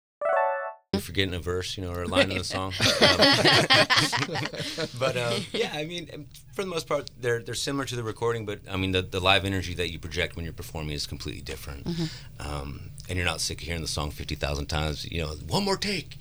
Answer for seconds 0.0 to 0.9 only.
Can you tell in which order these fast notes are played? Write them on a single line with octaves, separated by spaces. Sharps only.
D5 E5 F#5 C#5 A5